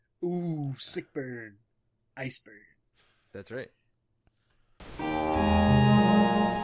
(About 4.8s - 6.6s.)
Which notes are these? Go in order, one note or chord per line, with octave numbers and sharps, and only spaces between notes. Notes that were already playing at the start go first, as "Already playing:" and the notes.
D#2 D#4 G4
E2 G#3 G#5 A#5
C3
A#2 F#3